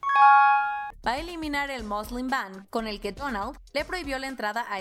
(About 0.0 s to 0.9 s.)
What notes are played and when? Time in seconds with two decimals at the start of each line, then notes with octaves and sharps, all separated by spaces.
0.03 C#6
0.09 G#6
0.16 G#5
0.22 F6